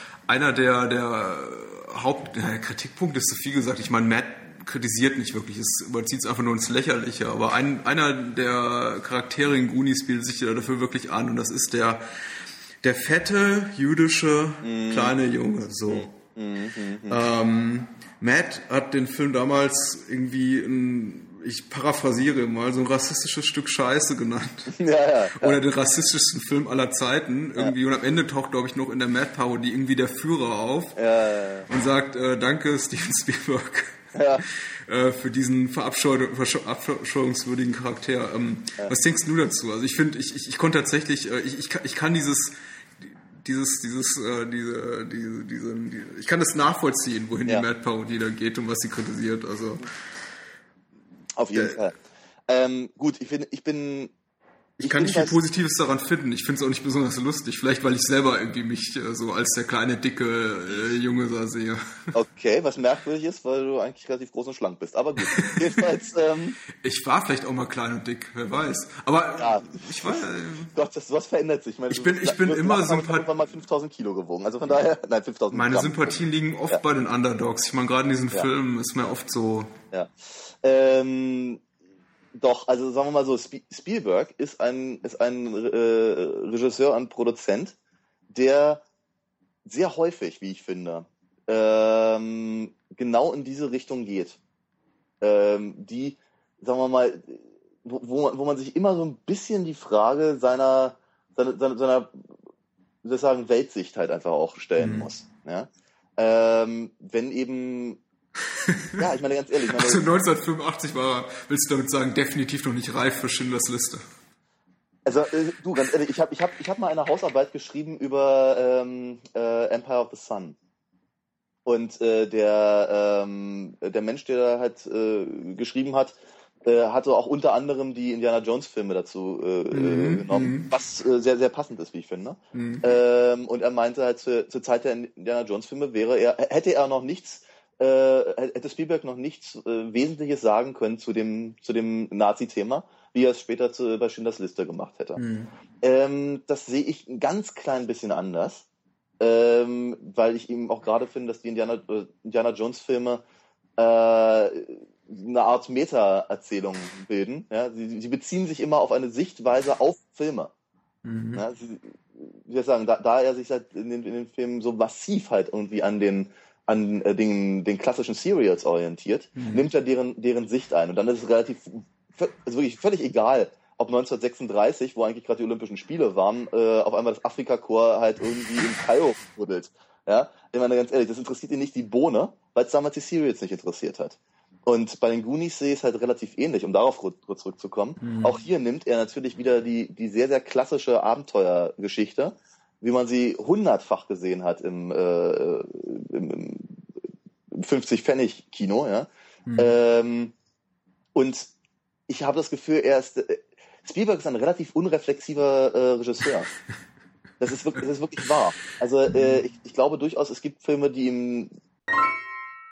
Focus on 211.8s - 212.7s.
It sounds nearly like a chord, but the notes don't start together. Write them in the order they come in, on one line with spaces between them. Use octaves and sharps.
A#6 C6 E6 C#7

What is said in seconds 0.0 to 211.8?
einer der, der Hauptkritikpunkte ist so viel gesagt. Ich meine, Matt kritisiert nicht wirklich, es überzieht es einfach nur ins Lächerliche. Aber ein, einer der Charaktere in Goonies bietet sich dafür wirklich an und das ist der, der fette, jüdische, mhm. kleine Junge, so. Mhm, mhm, mhm. ähm, Matt hat den Film damals irgendwie ein ich paraphrasiere mal, so ein rassistisches Stück Scheiße genannt. Ja, ja, ja. Oder den rassistischsten Film aller Zeiten irgendwie. Und am Ende taucht, glaube ich, noch in der Mad-Parodie irgendwie der Führer auf und sagt, äh, danke Steven Spielberg. äh, für diesen verabscheuungswürdigen Charakter. Ähm, was denkst du dazu? Also ich finde, ich, ich, ich konnte tatsächlich, äh, ich, ich, kann, ich kann dieses dieses, dieses, äh, diese, diese, diese, ich kann das nachvollziehen, wohin ja. die Mad-Parodie da geht und was sie kritisiert. Also auf jeden äh, Fall. Ähm, gut, ich bin, ich bin ich, kann nicht viel Positives daran finden. Ich finde es auch nicht besonders lustig. Vielleicht, weil ich selber irgendwie mich äh, so als der kleine, dicke äh, Junge da sehe. Okay, was merkwürdig ist, weil du eigentlich relativ groß und schlank bist. Aber gut. Jedenfalls. Ähm, ich war vielleicht auch mal klein und dick, wer weiß. Aber ja, ich war. Äh, Gott, das, was verändert sich. Ich, meine, ich bin, ich bin immer sympathisch. mal 5000 Kilo gewogen. Also von daher, nein, 5000 Meine Gramm. Sympathien liegen oft ja. bei den Underdogs. Ich meine, gerade in diesen ja. Filmen ist mir oft so. Ja. Ähm, doch, also sagen wir mal so, Spielberg ist ein, ist ein äh, Regisseur und Produzent, der sehr häufig, wie ich finde, ähm, genau in diese Richtung geht. Ähm, die, sagen wir mal, wo, wo, man, wo man sich immer so ein bisschen die Frage seiner, seiner, seiner, seiner wie soll ich sagen, Weltsicht halt einfach auch stellen mhm. muss. Ja? Ähm, wenn eben ja, ich meine ganz ehrlich. Meine, also 1985 war, willst du damit sagen, definitiv noch nicht reif für Schindlers Liste. Also äh, du, ganz ehrlich, ich habe ich hab, ich hab mal eine Hausarbeit geschrieben über ähm, äh, Empire of the Sun. Und äh, der, ähm, der Mensch, der da halt äh, geschrieben hat, äh, hatte auch unter anderem die Indiana Jones Filme dazu äh, mhm, genommen, mhm. was äh, sehr sehr passend ist, wie ich finde. Mhm. Ähm, und er meinte halt zur, zur Zeit der Indiana Jones Filme wäre er hätte er noch nichts äh, hätte Spielberg noch nichts äh, Wesentliches sagen können zu dem, zu dem Nazi-Thema, wie er es später zu, bei Schindlers Liste gemacht hätte. Mhm. Ähm, das sehe ich ein ganz klein bisschen anders, ähm, weil ich eben auch gerade finde, dass die Indiana, äh, Indiana Jones-Filme äh, eine Art Meta-Erzählung bilden. Ja? Sie, sie beziehen sich immer auf eine Sichtweise auf Filme. Mhm. Ja, sie, wie soll ich sagen, da, da er sich halt in den, in den Filmen so massiv halt irgendwie an den an äh, den, den klassischen Serials orientiert, mhm. nimmt er deren, deren Sicht ein. Und dann ist es relativ, also wirklich völlig egal, ob 1936, wo eigentlich gerade die Olympischen Spiele waren, äh, auf einmal das Afrika-Korps halt irgendwie in Kairo buddelt. Ja, ich meine ganz ehrlich, das interessiert ihn nicht die Bohne, weil es damals die Serials nicht interessiert hat. Und bei den Goonies sehe ich es halt relativ ähnlich, um darauf kurz zurückzukommen. Mhm. Auch hier nimmt er natürlich wieder die, die sehr, sehr klassische Abenteuergeschichte wie man sie hundertfach gesehen hat im, äh, im, im 50-Pfennig-Kino, ja. Mhm. Ähm, und ich habe das Gefühl, er ist äh, Spielberg ist ein relativ unreflexiver äh, Regisseur. Das ist wirklich, das ist wirklich wahr. Also äh, ich, ich glaube durchaus, es gibt Filme, die ihm,